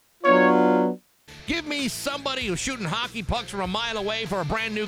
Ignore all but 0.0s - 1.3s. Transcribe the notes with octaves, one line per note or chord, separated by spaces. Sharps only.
F#3 B3 D4 F4 C#5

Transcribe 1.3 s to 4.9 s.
Give me somebody who's shooting hockey pucks from a mile away for a brand new